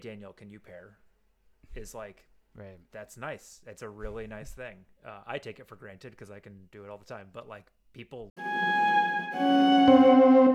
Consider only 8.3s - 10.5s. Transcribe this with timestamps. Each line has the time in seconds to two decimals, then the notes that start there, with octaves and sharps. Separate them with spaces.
8.42 G#5
9.35 C#4 F#5
9.88 C4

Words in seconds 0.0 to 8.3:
Daniel, can you pair? Is like Right. that's nice. It's a really nice thing. Uh, I take it for granted because I can do it all the time. But like people